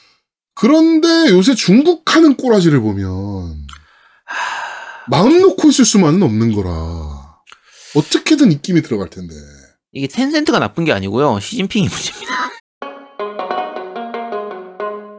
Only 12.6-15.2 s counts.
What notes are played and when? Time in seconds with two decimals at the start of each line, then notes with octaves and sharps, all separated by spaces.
12.82 C#4
13.19 G#3
13.39 F#3
13.51 F#4
13.58 D#4
13.76 F#3
13.96 A#3
14.14 A#3
14.32 G#3
14.51 F#3
14.80 G#3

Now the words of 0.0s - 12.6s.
그런데 요새 중국 하는 꼬라지를 보면 마음 놓고 있을 수만은 없는 거라. 어떻게든 입김이 들어갈 텐데. 이게 텐센트가 나쁜 게 아니고요 시진핑이 문제입니다.